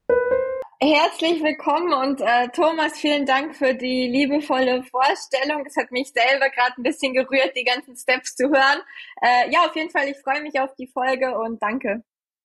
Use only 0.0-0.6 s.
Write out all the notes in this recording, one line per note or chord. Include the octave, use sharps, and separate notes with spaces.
B4
C5